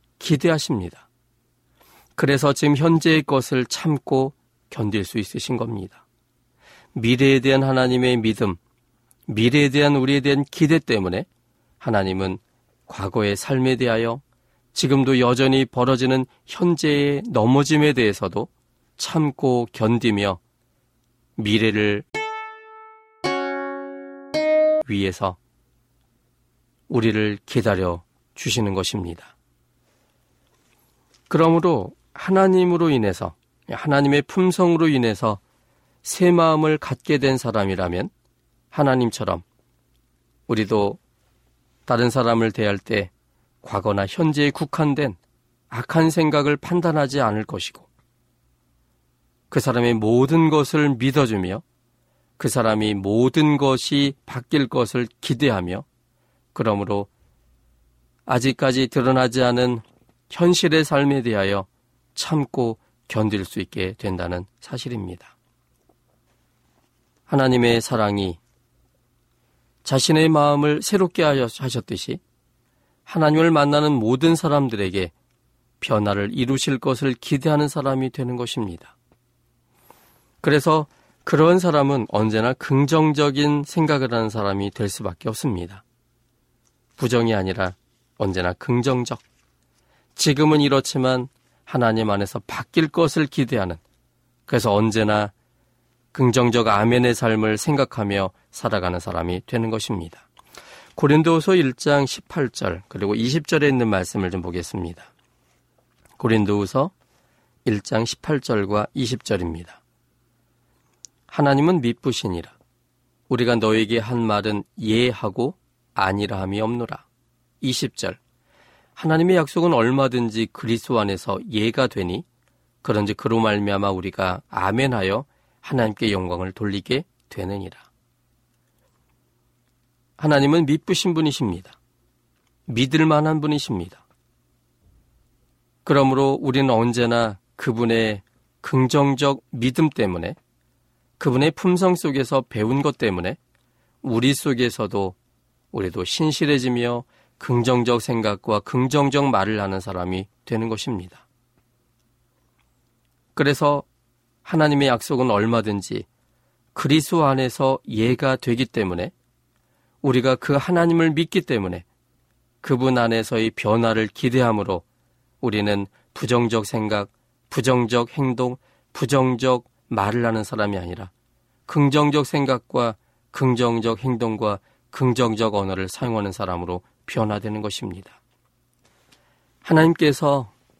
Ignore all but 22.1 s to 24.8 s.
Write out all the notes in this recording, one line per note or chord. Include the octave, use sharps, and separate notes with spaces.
A4
C#4 F#4
D#4